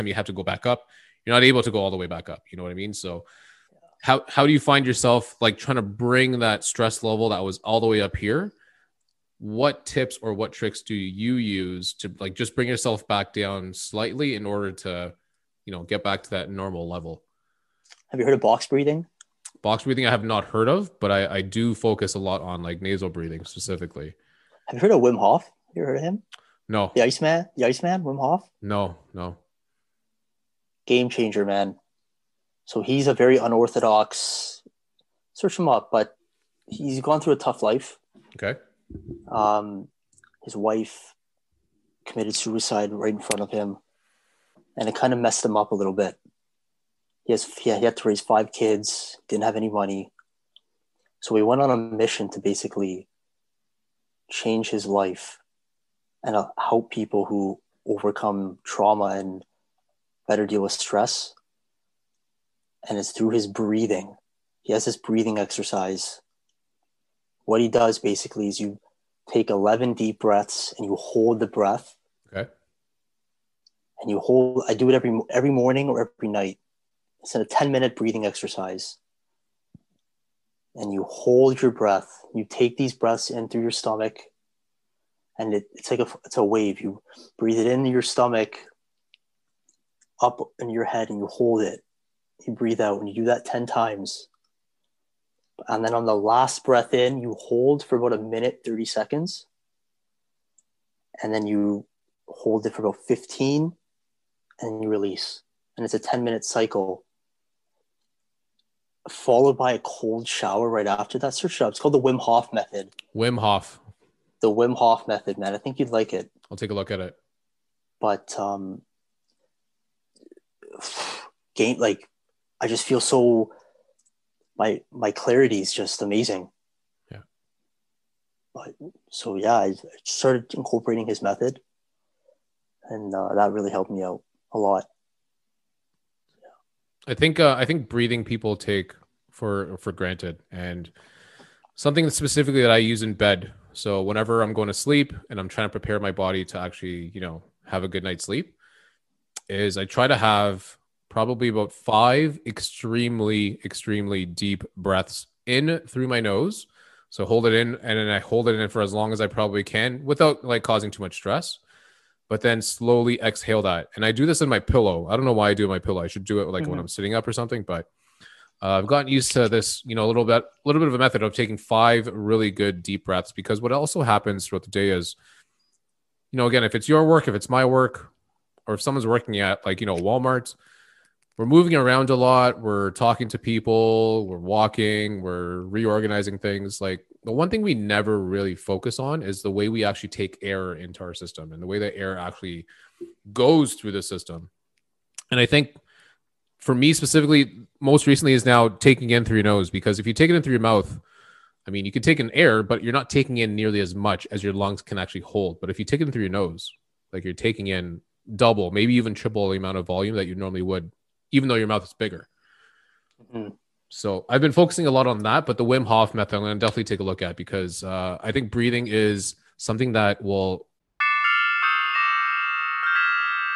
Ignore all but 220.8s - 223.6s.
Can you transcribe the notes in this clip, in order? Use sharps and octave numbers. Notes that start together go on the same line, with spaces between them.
D6 F#6 A6 C7 C#7 E7
E6 F6 A6 C7 C#7 F7
C#6 D#6 E6 G6 C#7
D6 A#6 E7
F6 G6
D#6 G#6 B6 E7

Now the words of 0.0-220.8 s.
time you have to go back up, you're not able to go all the way back up. You know what I mean? So, how how do you find yourself like trying to bring that stress level that was all the way up here? What tips or what tricks do you use to like just bring yourself back down slightly in order to, you know, get back to that normal level? Have you heard of box breathing? Box breathing I have not heard of, but I, I do focus a lot on like nasal breathing specifically. Have you heard of Wim Hof? You heard of him? No, The Iceman? The Iceman, Wim Hof? no, no. Game changer, man. So he's a very unorthodox, search him up, but he's gone through a tough life. Okay. Um, his wife committed suicide right in front of him, and it kind of messed him up a little bit. He has he had to raise five kids, didn't have any money, so he went on a mission to basically change his life and uh, help people who overcome trauma and better deal with stress. And it's through his breathing. He has this breathing exercise. What he does basically is you take 11 deep breaths and you hold the breath. Okay. and you hold i do it every every morning or every night. It's a 10 minute breathing exercise. And you hold your breath. You take these breaths in through your stomach. And it, it's like a it's a wave. You breathe it into your stomach up in your head and you hold it you breathe out and you do that 10 times and then on the last breath in, you hold for about a minute, 30 seconds. And then you hold it for about 15 and you release. And it's a 10 minute cycle, followed by a cold shower right after that. Search it up. It's called the Wim Hof method. Wim Hof. The Wim Hof method, man. I think you'd like it. I'll take a look at it. But um, gain, like, I just feel so my my clarity is just amazing. Yeah. But so yeah, I started incorporating his method, and uh, that really helped me out a lot. Yeah. I think uh, I think breathing people take for for granted, and something specifically that I use in bed. So whenever I'm going to sleep and I'm trying to prepare my body to actually, you know, have a good night's sleep, is I try to have probably about five extremely extremely deep breaths in through my nose. So hold it in, and then I hold it in for as long as I probably can without like causing too much stress but then slowly exhale that. And I do this in my pillow. I don't know why I do it in my pillow. I should do it like when Mhm. I'm sitting up or something, but uh, I've gotten used to this, you know, a little bit, a little bit of a method of taking five really good deep breaths. Because what also happens throughout the day is, you know, again, if it's your work, if it's my work, or if someone's working at like you know Walmart, we're moving around a lot. We're talking to people. We're walking. We're reorganizing things. Like the one thing we never really focus on is the way we actually take air into our system and the way that air actually goes through the system. And I think for me specifically, most recently is now taking in through your nose because if you take it in through your mouth, I mean, you can take in air, but you're not taking in nearly as much as your lungs can actually hold. But if you take it in through your nose, like you're taking in double, maybe even triple the amount of volume that you normally would, even though your mouth is bigger. Mm-hmm. So I've been focusing a lot on that, but the Wim Hof method, I'm going to definitely take a look at because uh, I think breathing is something that will